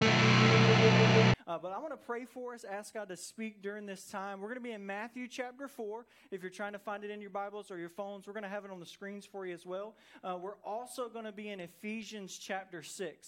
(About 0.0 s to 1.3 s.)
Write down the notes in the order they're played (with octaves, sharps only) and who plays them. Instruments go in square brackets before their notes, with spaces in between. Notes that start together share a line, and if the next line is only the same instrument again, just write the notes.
[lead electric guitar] B1 A3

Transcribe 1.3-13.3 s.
Uh, but I want to pray for us, ask God to speak during this time. We're going to be in Matthew chapter 4. If you're trying to find it in your Bibles or your phones, we're going to have it on the screens for you as well. Uh, we're also going to be in Ephesians chapter 6.